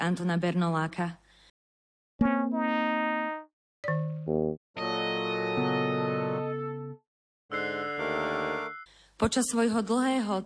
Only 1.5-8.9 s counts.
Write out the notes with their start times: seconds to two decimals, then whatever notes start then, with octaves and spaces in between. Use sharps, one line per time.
2.21 A#3 C4 C#4
2.54 D#4
3.84 D#3 D5
4.26 D#2
4.77 A#2 F#3 A4 D#5
5.57 C#3 B3
7.52 G#2 D3 C6 E6 F#6 C7
7.99 D#2 A3 A#4 D6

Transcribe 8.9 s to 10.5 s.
Počas svojho dlhého,